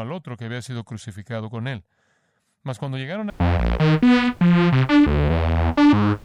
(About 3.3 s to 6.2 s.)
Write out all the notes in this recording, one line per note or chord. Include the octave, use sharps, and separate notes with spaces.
F2
A#1
D#3
B3
F3
C3
D4
D2
E2
D4
G#2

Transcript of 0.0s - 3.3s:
al otro que había sido crucificado con él. Mas cuando llegaron